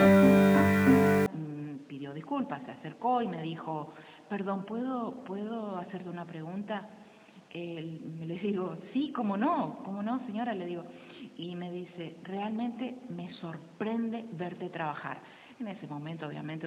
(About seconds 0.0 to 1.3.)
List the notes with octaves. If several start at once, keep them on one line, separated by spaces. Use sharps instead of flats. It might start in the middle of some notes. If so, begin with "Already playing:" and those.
Already playing: G2 G3
D3
G2
D3